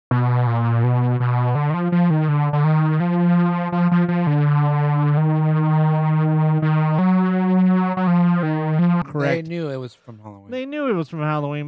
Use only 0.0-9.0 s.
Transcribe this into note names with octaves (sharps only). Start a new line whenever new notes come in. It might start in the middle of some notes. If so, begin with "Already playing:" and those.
B2
A#2
B2
B2
D3
D#3
F3
F3
D#3
D3
D3
D#3
F3
F3
F3
F3
D3
D#3
D#3
F#3
F#3
F3
D#3
F3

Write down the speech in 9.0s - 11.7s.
correct. They knew it was from Halloween. They knew it was from Halloween,